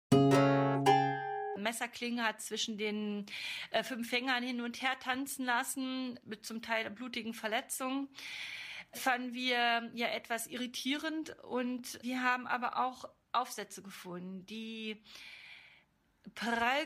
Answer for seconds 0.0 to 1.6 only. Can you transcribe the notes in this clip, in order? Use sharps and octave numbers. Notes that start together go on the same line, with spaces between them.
C#3 G#4
F#3 A3 C#4
G#4 G5 A5